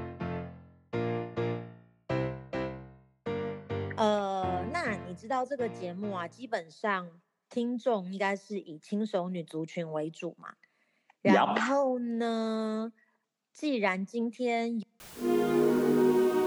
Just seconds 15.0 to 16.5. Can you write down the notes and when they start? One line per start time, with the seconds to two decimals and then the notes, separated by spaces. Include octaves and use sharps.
15.19 D#3 G#3 B3 F4
15.69 D#4 F#4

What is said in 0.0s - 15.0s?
呃，知道这个节目啊，基本上听众应该是以轻熟女族群为主嘛。然后呢，既然今天